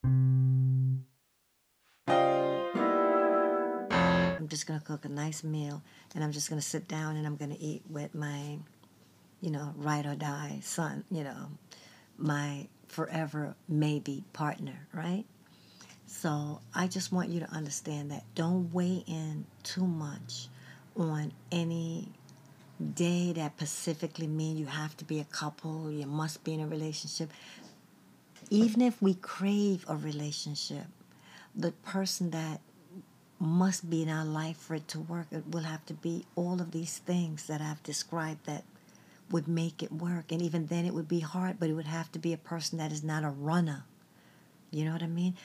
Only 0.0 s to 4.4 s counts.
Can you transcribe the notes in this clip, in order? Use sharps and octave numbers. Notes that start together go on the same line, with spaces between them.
C3
C#3 G3 F4 C5 D#5 F5 G5
G3 A#3 B3 D#4 E4
C2 F2 F3 A3 A4 C#5